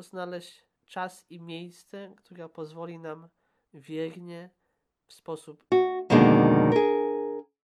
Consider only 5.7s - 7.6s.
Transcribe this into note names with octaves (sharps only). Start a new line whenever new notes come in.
F#4
F2 B2 D3 D#3 G#3 A#3
G#4 A#4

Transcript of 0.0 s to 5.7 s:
znaleźć czas i miejsce, które pozwoli nam wiernie, w sposób